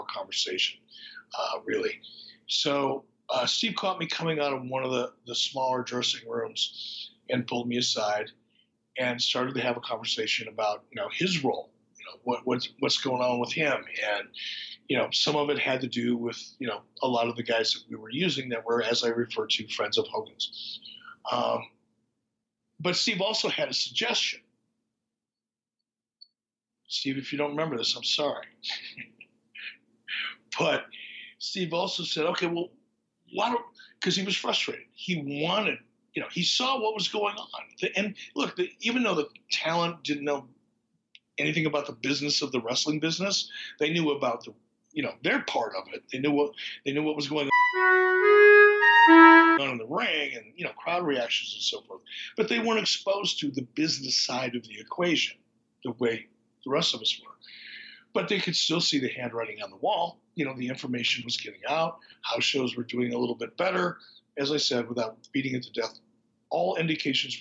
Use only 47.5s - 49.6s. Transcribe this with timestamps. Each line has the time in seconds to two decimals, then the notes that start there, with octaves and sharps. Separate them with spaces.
47.51 B5
47.74 F#4
48.21 G#4
48.81 A#5
49.06 E4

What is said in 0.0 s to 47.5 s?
conversation, uh, really. So uh, Steve caught me coming out of one of the, the smaller dressing rooms and pulled me aside and started to have a conversation about, you know, his role know, what, what's what's going on with him, and you know, some of it had to do with you know a lot of the guys that we were using that were, as I refer to, friends of Hogan's. Um, but Steve also had a suggestion. Steve, if you don't remember this, I'm sorry. but Steve also said, okay, well, why don't, because he was frustrated. He wanted, you know, he saw what was going on. The, and look, the, even though the talent didn't know anything about the business of the wrestling business, they knew about the, you know, their part of it. They knew what they knew what was going